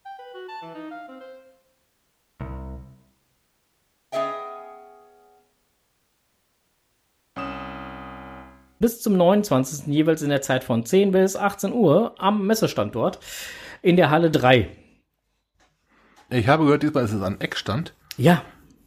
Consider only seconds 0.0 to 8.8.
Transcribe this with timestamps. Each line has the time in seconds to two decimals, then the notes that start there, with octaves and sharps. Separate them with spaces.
0.05 G5
0.19 B4
0.34 F#4
0.49 A5
0.62 E3
0.75 D#4
0.91 F5
1.08 C4
1.21 C5
2.41 C2
4.12 B3 C#4 G#4 D#5 E5 G5
7.36 C2 C#4 D#6 E7